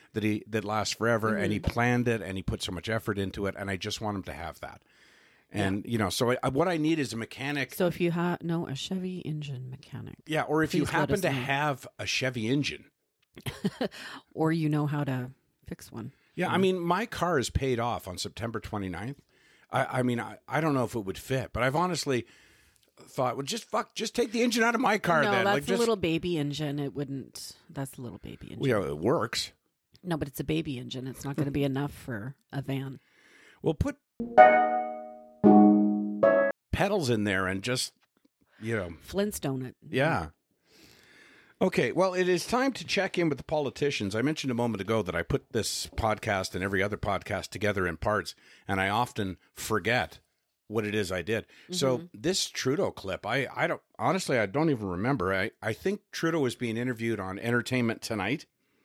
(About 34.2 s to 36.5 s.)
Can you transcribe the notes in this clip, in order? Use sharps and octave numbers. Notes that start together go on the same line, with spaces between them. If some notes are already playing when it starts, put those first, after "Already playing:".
Already playing: A#3
D#5 F#5
G#3 D#4 F#4
C#5 E5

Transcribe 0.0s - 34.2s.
that he that lasts forever. And he Mhm. planned it, and he put so much effort into it, and I just want him to have that. And you know, so I, what I need is a mechanic. So if you ha- know a Chevy engine mechanic, yeah, or if you happen to know. have a Chevy engine, or you know how to fix one. Yeah, I mean, my car is paid off on September 29th. I, I mean, I, I don't know if it would fit, but I've honestly thought, well, just fuck, just take the engine out of my car no, then. that's like, a just, little baby engine. It wouldn't. That's a little baby engine. well, yeah, it works. No, but it's a baby engine. It's not going to be enough for a van. Well, put